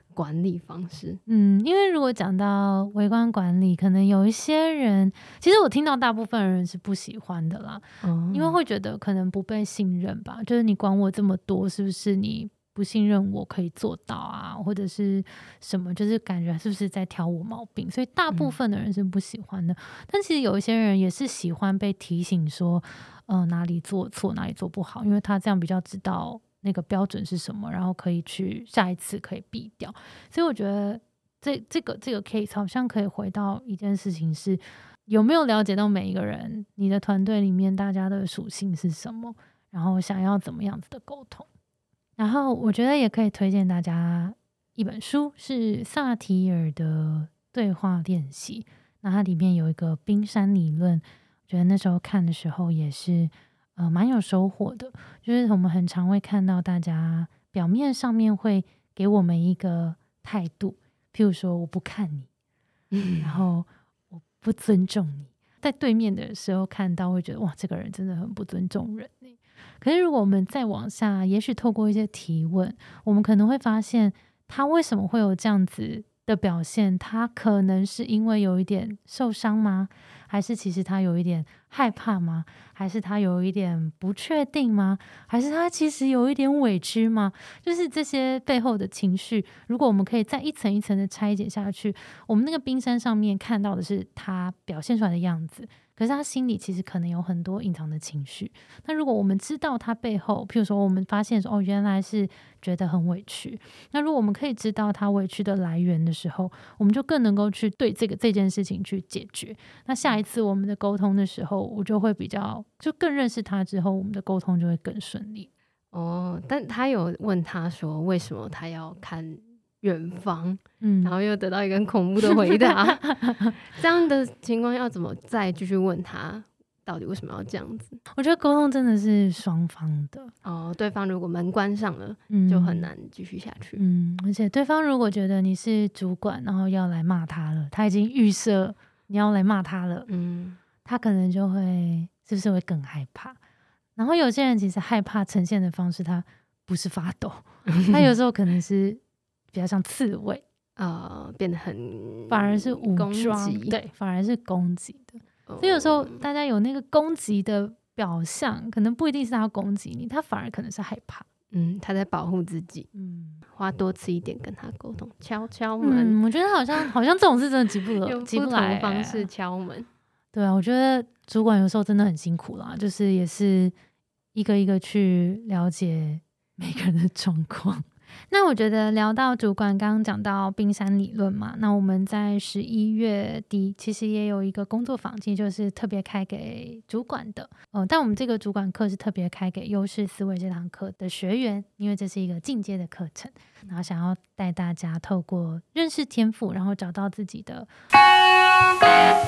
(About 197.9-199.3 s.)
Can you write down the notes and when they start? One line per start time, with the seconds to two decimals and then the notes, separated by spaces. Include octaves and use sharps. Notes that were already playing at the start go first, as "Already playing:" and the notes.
197.94 F#4 G#5
198.82 G#4 F5 F#5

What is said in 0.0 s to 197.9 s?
管理方式。嗯，因为如果讲到微观管理，可能有一些人，其实我听到大部分人是不喜欢的啦。哦因为会觉得可能不被信任吧，就是你管我这么多，是不是你不信任我可以做到啊，或者是什么，就是感觉是不是在挑我毛病？所以大部分的人是不喜欢的，但其实有一些人也是喜欢被提醒说，呃，哪里做错，哪里做不好，因为他这样比较知道那个标准是什么，然后可以去下一次可以避掉。所以我觉得 这这个这个 case 好像可以回到一件事情是。有没有了解到每一个人，你的团队里面大家的属性是什么，然后想要怎么样子的沟通？然后我觉得也可以推荐大家一本书，是萨提尔的对话练习。那它里面有一个冰山理论，我觉得那时候看的时候也是呃蛮有收获的。就是我们很常会看到大家表面上面会给我们一个态度，譬如说我不看你， 然后我不尊重你，在对面的时候看到会觉得哇，这个人真的很不尊重人欸可是如果我们再往下，也许透过一些提问，我们可能会发现他为什么会有这样子的表现？他可能是因为有一点受伤吗？还是其实他有一点害怕吗？还是他有一点不确定吗？还是他其实有一点委屈吗？就是这些背后的情绪，如果我们可以再一层一层的拆解下去，我们那个冰山上面看到的是他表现出来的样子，可是他心里其实可能有很多隐藏的情绪。那如果我们知道他背后，譬如说我们发现说哦，原来是觉得很委屈，那如果我们可以知道他委屈的来源的时候，我们就更能够去对这个这件事情去解决。那下一次我们的沟通的时候，我就会比较就更认识他之后，我们的沟通就会更顺利。哦，但他有问他说为什么他要看远方，嗯，然后又得到一个很恐怖的回答。这样的情况要怎么再继续问他到底为什么要这样子？我觉得沟通真的是双方的，哦，对方如果门关上了，嗯就很。难继续下去。嗯，而且对方如果觉得你是主管，然后要来骂他了，他已经预设你要来骂他了，嗯他可能就会是不是会更害怕？然后有些人其实害怕呈现的方式，他不是发抖，他有时候可能是比较像刺猬，呃，变得很反而是武攻装，击对，反而是攻击的。哦所以有时候大家有那个攻击的表象，可能不一定是他要攻击你，他反而可能是害怕。嗯，他在保护自己，嗯，花多次一点跟他沟通，敲敲门，嗯，我觉得好像好像这种事真的急不了， 用不急不来、同方欸式敲门。对啊，我觉得主管有时候真的很辛苦啦，就是也是一个一个去了解每个人的状况。那我觉得聊到主管，刚刚讲到冰山理论嘛，那我们在十一月底其实也有一个工作坊，其实就是特别开给主管的。呃，但我们这个主管课是特别开给优势思维这堂课的学员，因为这是一个进阶的课程，然后想要带大家透过认识天赋，然后找到自己的